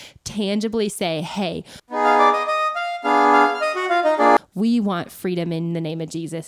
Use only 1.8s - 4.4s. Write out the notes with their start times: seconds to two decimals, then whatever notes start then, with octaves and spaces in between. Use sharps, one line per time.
1.90 B3 D#4 G#4
2.04 F5 F6
2.19 D5 D6
2.33 D#5 D#6
2.47 D#5 D#6
2.76 F5 F6
3.04 B3 D4 G#4 F5 F6
3.33 F5 F6
3.54 F6
3.61 D#5 D#6
3.75 F#4 F#5
3.90 F4 F5
4.04 D#4 D#5
4.18 A#3 D4 F4 G#4 D5